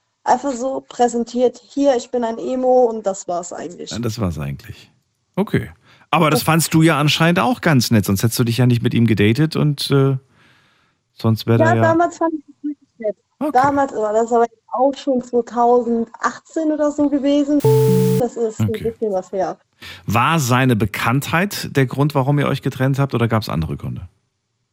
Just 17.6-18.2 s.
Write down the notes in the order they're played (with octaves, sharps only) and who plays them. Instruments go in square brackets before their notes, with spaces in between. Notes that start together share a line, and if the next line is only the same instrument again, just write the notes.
[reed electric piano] C3 A4
F#3